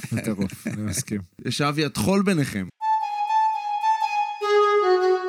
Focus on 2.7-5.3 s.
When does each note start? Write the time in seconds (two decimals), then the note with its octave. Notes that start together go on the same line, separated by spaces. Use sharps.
2.81 A5
3.01 G#5
3.28 A5
3.54 G#5
3.82 A5
4.01 G#5
4.41 G#4
4.61 G#4
4.81 F#4
5.00 F#4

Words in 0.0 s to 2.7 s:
זה טירוף, אני מסכים. יש אבי הטחול ביניכם.